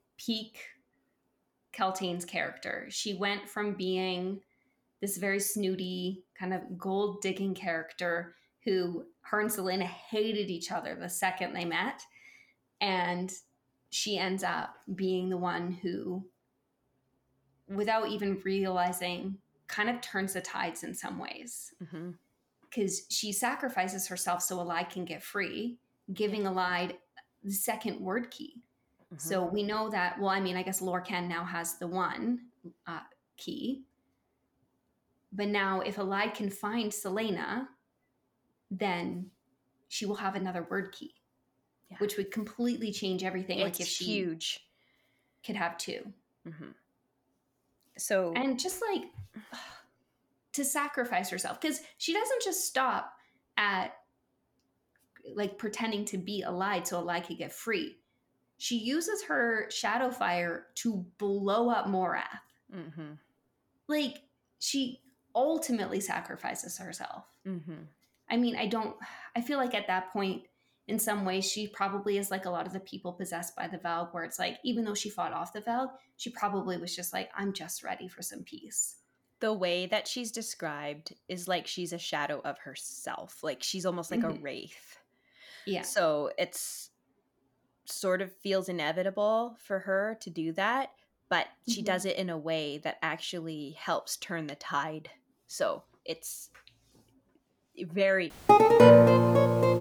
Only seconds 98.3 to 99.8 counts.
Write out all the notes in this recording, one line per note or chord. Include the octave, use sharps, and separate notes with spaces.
G#4
A4
A#4
A#2 F3 B4
C5
C#5
C5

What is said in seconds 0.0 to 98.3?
peak Kaltain's character. She went from being this very snooty, kind of gold digging character who her and Celaena hated each other the second they met. And she ends up being the one who, without even realizing, kind of turns the tides in some ways mm-hmm. because she sacrifices herself so Elide can get free, giving Elide the second Wyrdkey. Mm-hmm. So we know that, well, I mean, I guess Lorcan now has the one uh, key. But now, if Elide can find Celaena, then she will have another Wyrdkey, Yeah. which would completely change everything. it's like if she huge. could have two. hmm So and just like to sacrifice herself because she doesn't just stop at like pretending to be Elide so Elide could get free. She uses her shadow fire to blow up Morath. hmm Like she ultimately sacrifices herself. hmm I mean, I don't I feel like at that point in some ways she probably is like a lot of the people possessed by the Valg where it's like even though she fought off the Valg, she probably was just like I'm just ready for some peace. the way that she's described is like she's a shadow of herself. Like she's almost like a Mhm. wraith. Yeah. So it's sort of feels inevitable for her to do that, but she Mhm. does it in a way that actually helps turn the tide. So it's very